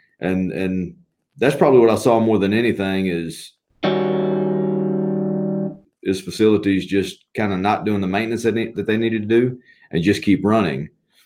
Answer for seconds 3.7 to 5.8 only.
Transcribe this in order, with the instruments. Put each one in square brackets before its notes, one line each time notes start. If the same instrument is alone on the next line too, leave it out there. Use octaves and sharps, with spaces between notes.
[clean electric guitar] D#3 G3 C#4 F#4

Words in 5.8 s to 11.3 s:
is facilities just kind of not doing the maintenance that, need, that they needed to do and just keep running.